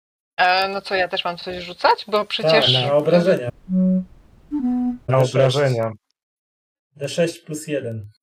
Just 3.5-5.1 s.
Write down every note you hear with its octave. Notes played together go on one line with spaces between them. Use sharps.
F#3
D4
B3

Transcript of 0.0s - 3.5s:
E, no co, ja też mam coś rzucać? Bo przecież... Tak, na obrażenia.